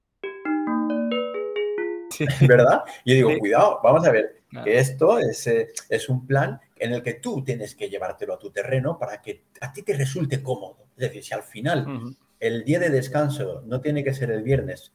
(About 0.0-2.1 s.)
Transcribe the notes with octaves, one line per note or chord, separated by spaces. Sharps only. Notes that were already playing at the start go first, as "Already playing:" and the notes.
G4
D#4
A#3
D5
B4
G#4
G#4
F4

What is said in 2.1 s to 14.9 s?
¿verdad? Y yo digo, cuidado, vamos a ver, que esto es, eh, es un plan en el que tú tienes que llevártelo a tu terreno para que a ti te resulte cómodo. Es decir, si al final el día de descanso no tiene que ser el viernes